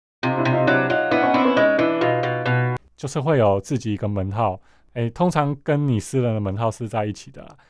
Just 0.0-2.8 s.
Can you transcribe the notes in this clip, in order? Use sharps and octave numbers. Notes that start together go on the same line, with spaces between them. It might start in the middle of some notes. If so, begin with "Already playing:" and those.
C3 D#4 F4
D4 E4
C3
D#4 F4
F#3 D4 E4
F#3 D#4 F4
B3 D4 E4
C#4 D#4
C4 D4 E4
B3 C#4
G#3 C#4 D#4
E3 D4 E4
B2 D#4 F4
B2
B2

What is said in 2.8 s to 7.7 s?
就是会有自己一个门号，诶，通常跟你私人的门号是在一起的啦。